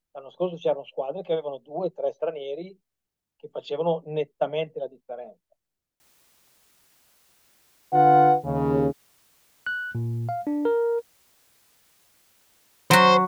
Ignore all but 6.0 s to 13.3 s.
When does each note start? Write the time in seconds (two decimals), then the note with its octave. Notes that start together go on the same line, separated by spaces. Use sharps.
7.93 D3 F4 B4 F#5
8.45 D#2 C#3
9.66 F#6
9.95 A#2
10.29 F5
10.47 D4
10.65 A#4
12.91 F#3 F#4 C5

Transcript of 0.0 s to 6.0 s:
L'anno scorso c'erano squadre che avevano due o tre stranieri che facevano nettamente la differenza.